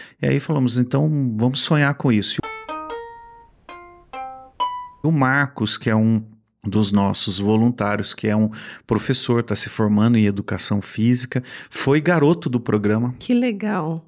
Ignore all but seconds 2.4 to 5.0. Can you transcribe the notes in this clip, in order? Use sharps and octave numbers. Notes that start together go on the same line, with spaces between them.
A4
D#4
A#4
F4
C4
B5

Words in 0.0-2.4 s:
E aí falamos, então vamos sonhar com isso.